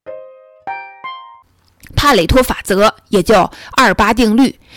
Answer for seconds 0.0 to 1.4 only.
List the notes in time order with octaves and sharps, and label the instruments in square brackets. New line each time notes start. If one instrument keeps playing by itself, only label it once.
[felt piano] C5 D#5
[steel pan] G5 [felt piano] A#5
[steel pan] C6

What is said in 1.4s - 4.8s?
帕累托法则，也叫二八定律，